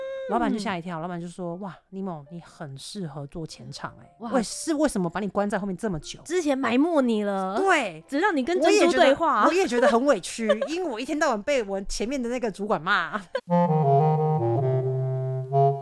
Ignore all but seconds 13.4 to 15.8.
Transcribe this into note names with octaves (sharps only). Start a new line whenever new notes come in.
F3
D#3
C#3
D#3
D#3
A#2
C#3
C3
C3
C#3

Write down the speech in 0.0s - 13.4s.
老板就吓一跳，老板就说：“哇，尼莫，你很适合做前场哎，为是为什么把你关在后面这么久？之前埋没你了，对，只让你跟珍珠对话，我也觉得很委屈，因为我一天到晚被我前面的那个主管骂。